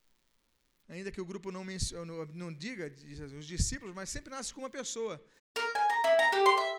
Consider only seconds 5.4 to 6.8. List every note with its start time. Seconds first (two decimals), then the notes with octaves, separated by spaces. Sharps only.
5.56 A#4
5.75 G#5
5.90 A#5
6.04 E4
6.19 A#5
6.32 G4
6.46 C6
6.57 E5